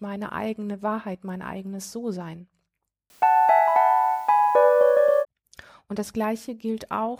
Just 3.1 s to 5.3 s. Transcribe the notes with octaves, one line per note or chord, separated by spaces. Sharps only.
F#5 A5
E5 G#5
B5
F#5 A5
G#5 B5
B4 D5
C#5
D5
C#5